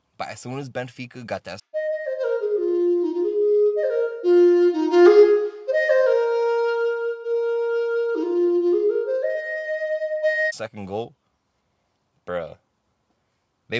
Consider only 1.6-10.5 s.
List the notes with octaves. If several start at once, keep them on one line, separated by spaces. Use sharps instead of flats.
D#5
D#5
C5
C5
A#4
G#4
F4
D#4
F4
G#4
D#5
C5
A#4
F4
D#4
F4
G#4
C5
D#5
C5
A#4
A#4
D#4
F4
F4
G#4
A#4
C5
D#5
D#5